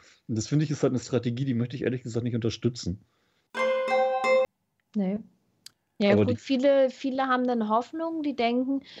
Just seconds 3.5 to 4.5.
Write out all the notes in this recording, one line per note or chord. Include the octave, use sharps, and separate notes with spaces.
B4 C5 C6
C5 G5
C5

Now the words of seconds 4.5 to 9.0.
Nee. Ja, Aber gut, viele, viele haben dann Hoffnung, die denken,